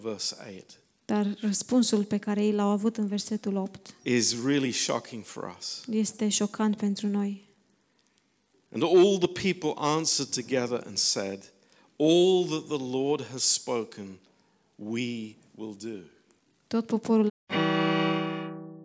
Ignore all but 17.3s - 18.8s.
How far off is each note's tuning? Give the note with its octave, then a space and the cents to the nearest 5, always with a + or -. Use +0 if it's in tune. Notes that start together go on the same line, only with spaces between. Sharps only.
E3 -35 G3 -40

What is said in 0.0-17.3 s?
verse 8 Dar răspunsul pe care ei l-au avut în versetul 8 is really shocking for us. este șocant pentru noi. And all the people answered together and said, All that the Lord has spoken, we will do. Tot poporul